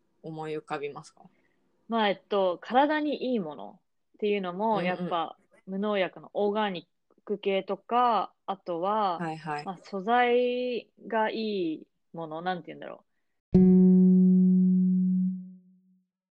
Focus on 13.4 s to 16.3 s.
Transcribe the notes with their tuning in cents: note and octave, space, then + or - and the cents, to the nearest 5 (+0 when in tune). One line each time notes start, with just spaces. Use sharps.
F#3 -5